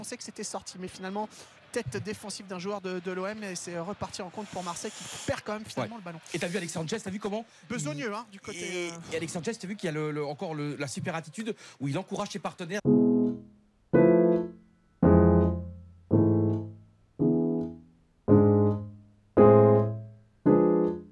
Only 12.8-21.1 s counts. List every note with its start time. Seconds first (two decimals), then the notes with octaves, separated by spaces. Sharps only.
12.85 B2 G#3 C4 E4 G#4
13.93 F3 A3 E4 B4
15.02 F2 E3 G#3
16.11 G#2 E3 A3 E4
17.19 E3 B3 D4 G#4
18.28 G#2 G#3 D4
19.37 A2 G#3 C4 G#4
20.45 F3 G#3 D4 G#4 B4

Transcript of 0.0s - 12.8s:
pensais que c'était sorti mais finalement tête défensive d'un joueur de, de l'OM et c'est reparti en compte pour Marseille qui perd quand même finalement le ballon Et t'as vu Alexandre Sanchez, t'as vu comment besogneux hein, du côté Et, euh, et Alexandre Sanchez, t'as vu qu'il y a le- le- encore le- la super attitude où il encourage ses partenaires.